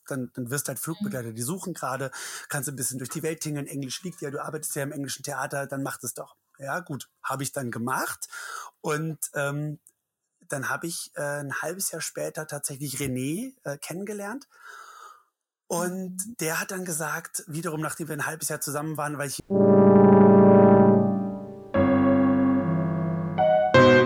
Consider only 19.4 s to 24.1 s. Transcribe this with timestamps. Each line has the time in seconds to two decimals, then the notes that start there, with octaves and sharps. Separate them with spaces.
19.52 A2 C#3 G3 G#3 D4 G#4
21.74 G1 C4 C#5
22.63 E3
23.38 D#5 F#5
23.74 G#2 B2 B3 C5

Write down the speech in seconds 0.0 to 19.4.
dann, dann wirst halt Flugbegleiter, die suchen gerade, kannst ein bisschen durch die Welt tingeln, Englisch liegt ja, du arbeitest ja im englischen Theater, dann mach das doch. Ja, gut, habe ich dann gemacht und ähm, dann habe ich äh, ein halbes Jahr später tatsächlich René äh, kennengelernt und der hat dann gesagt, wiederum nachdem wir ein halbes Jahr zusammen waren, weil ich